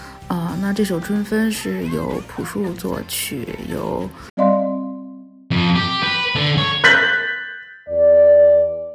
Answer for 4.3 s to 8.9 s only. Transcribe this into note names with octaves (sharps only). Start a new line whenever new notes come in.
G3 C4 D5 D#5 F5 C6
F2
G4
B4
D3
C#5
F#6 G6 A6 B6 F#7
E2 D5